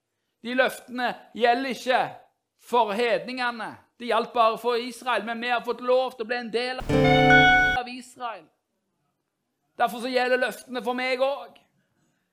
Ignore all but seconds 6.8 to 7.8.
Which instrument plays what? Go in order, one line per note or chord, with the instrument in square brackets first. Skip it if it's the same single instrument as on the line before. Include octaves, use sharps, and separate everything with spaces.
[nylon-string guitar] D3 C4
[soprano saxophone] F#5
[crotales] F#6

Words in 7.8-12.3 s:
av Israel. Derfor så gjelder løftene for meg òg.